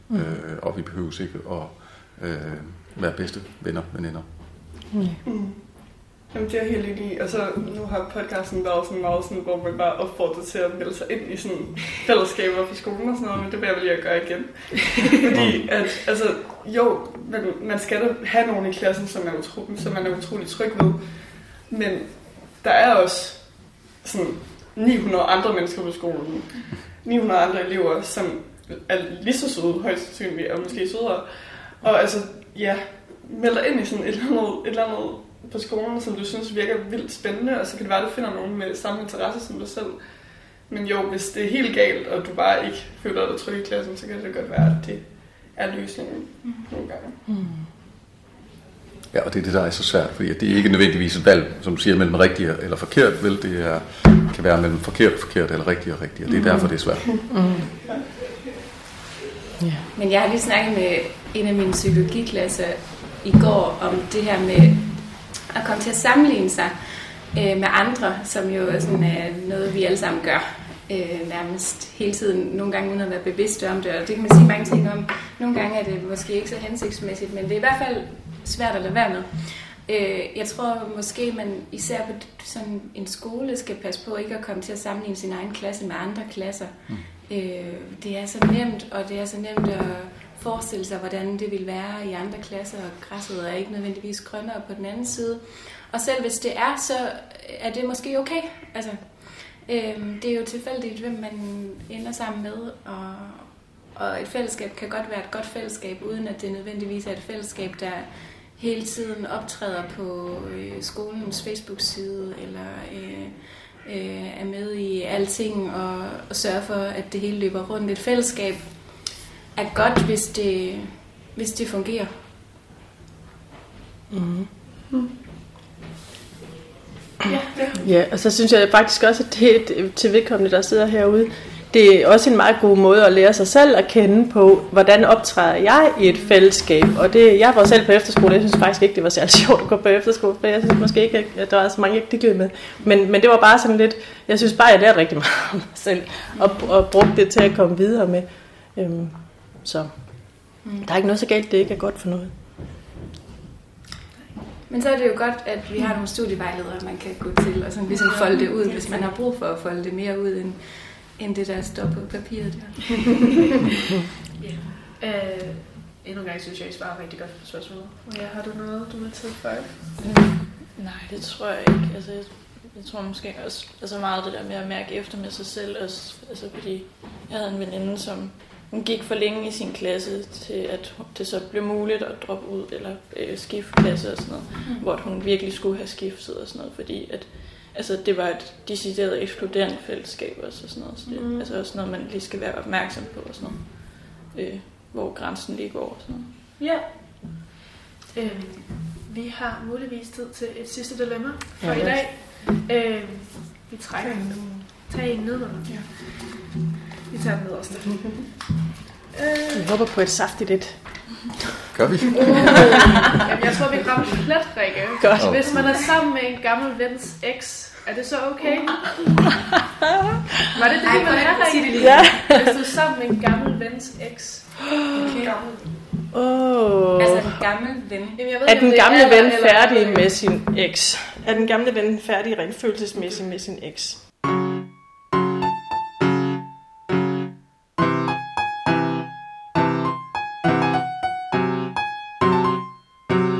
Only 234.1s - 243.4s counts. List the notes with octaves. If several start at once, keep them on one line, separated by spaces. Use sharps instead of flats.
C#3 F#3 C#6
C#3 F#3 C6
A5
A5
C#3 F#3
C#3 F#3
C3 E3 C6
G#5
G#5
C3 E3 G#5
C3 E3 A5
C6
G#5
C3 E3 F#5
G#5
F#5
F#5
C3 F#3 G#5
G#5
C3 F#3 C6
A5
C6
C3 F#3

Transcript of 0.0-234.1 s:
Øh, og vi behøver ikke at øh, være bedste venner, veninder. Mm. Jamen, det er helt enig. Og så nu har podcasten været sådan meget sådan, hvor man bare opfordrer til at melde sig ind i sådan fællesskaber på skolen og sådan noget, men det vil jeg vel lige at gøre igen. Fordi at, altså, jo, man, man skal da have nogen i klassen, som, er utro, som man er utrolig tryg ved. Men der er også sådan 900 andre mennesker på skolen. 900 andre elever, som er lige så søde, højst sandsynligt, og måske sødere. Og altså, ja, meld dig ind i sådan et eller andet, et eller andet på skolen, som du synes virker vildt spændende, og så kan det være, at du finder nogen med samme interesse som dig selv. Men jo, hvis det er helt galt, og du bare ikke føler dig tryg i klassen, så kan det godt være, at det er løsningen nogle gange. Ja, og det er det, der er så svært, fordi det er ikke nødvendigvis et valg, som du siger, mellem rigtigt eller forkert, vel? Det er, kan være mellem forkert og forkert, eller rigtigt og rigtigt, og det er derfor, det er svært. Men jeg har lige snakket med en af mine psykologiklasser i går om det her med at komme til at sammenligne sig øh, med andre, som jo er sådan, øh, noget, vi alle sammen gør øh, nærmest hele tiden, nogle gange uden at være bevidste om det, og det kan man sige mange ting om. Nogle gange er det måske ikke så hensigtsmæssigt, men det er i hvert fald svært at lade være med. Øh, jeg tror måske, man især på sådan en skole skal passe på ikke at komme til at sammenligne sin egen klasse med andre klasser. Mm. Øh, det er så nemt, og det er så nemt at forestille sig, hvordan det vil være i andre klasser, og græsset er ikke nødvendigvis grønnere på den anden side. Og selv hvis det er, så er det måske okay. Altså, øh, det er jo tilfældigt, hvem man ender sammen med, og, og et fællesskab kan godt være et godt fællesskab, uden at det nødvendigvis er et fællesskab, der hele tiden optræder på øh, skolens Facebook-side, eller øh, øh, er med i alting, og, og sørger for, at det hele løber rundt. Et fællesskab er godt, hvis det, hvis det fungerer. Ja, og så synes jeg faktisk også, at det til vedkommende, der sidder herude, det er også en meget god måde at lære sig selv at kende på, hvordan optræder jeg i et fællesskab. Og det, jeg var selv på efterskole, jeg synes faktisk ikke, det var særlig sjovt at gå på efterskole, for jeg synes måske ikke, at der var så mange, jeg ikke med. Men, men det var bare sådan lidt, jeg synes bare, jeg lærte rigtig meget om mig selv, og, og brugte det til at komme videre med. Øhm, så der er ikke noget så galt, det ikke er godt for noget. Men så er det jo godt, at vi har nogle studievejledere, man kan gå til og sådan ligesom folde det ud, hvis man har brug for at folde det mere ud, end, end det, der står på papiret der. Øh, endnu en gang synes jeg, I svarer rigtig godt på spørgsmålet. Og ja, har du noget, du vil tilføje? Nej, det tror jeg ikke. Altså, jeg, jeg tror måske også altså meget det der med at mærke efter med sig selv. Også, altså, fordi jeg havde en veninde, som hun gik for længe i sin klasse til, at det så blev muligt at droppe ud eller øh, skifte klasse og sådan noget. Mm. Hvor hun virkelig skulle have skiftet og sådan noget, fordi at altså, det var et decideret ekskluderende fællesskab også og sådan noget. Så det er Mm. altså også noget, man lige skal være opmærksom på og sådan noget. Øh, hvor grænsen lige går og sådan noget. Ja. Øhm, vi har muligvis tid til et sidste dilemma for Ja, i dag. Øhm, vi trækker en Tag en ned. Ja. Vi tager den nederste. øh, Jeg håber på et saftigt et. Gør vi? Jamen, jeg tror, vi rammer plet, Rikke. Godt. Hvis man er sammen med en gammel vens eks, er det så okay? Var det det, Ej, vi ville have, Rikke? Ja. Hvis du er sammen med en gammel vens eks. Okay. Oh. Altså en gammel ven. Jamen, jeg ved Er den det gamle alder ven eller- færdig med sin eks? Er den gamle ven færdig rent følelsesmæssigt med sin eks?